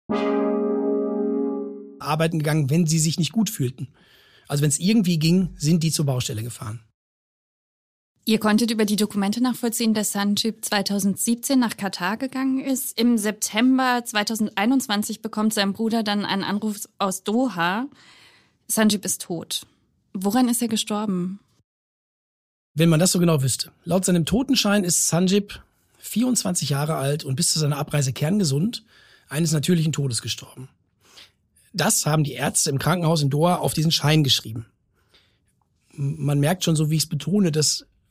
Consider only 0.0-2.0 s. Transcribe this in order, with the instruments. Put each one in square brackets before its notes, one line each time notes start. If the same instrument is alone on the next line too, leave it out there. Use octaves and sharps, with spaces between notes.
[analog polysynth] G#3 A#3 C#4 G4 G#4